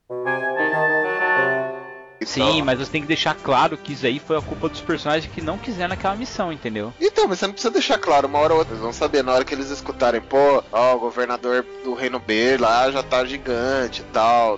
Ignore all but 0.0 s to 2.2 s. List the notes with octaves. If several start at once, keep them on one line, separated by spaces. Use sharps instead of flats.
B2
C3 G#5
C3
D#3 A5
D#3
D#3
F#3
F#3
C3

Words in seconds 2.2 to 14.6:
Então... Sim, mas você tem que deixar claro que isso aí foi a culpa dos personagens que não quiseram aquela missão, entendeu? Então, mas você não precisa deixar claro, uma hora ou outra. Eles vão saber, na hora que eles escutarem, pô, ó, o governador do Reino B lá já tá gigante e tal.